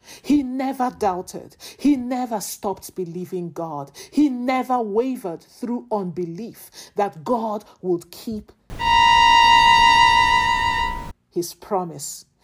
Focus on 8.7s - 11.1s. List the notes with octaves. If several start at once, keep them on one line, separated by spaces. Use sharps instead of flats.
A#5 B5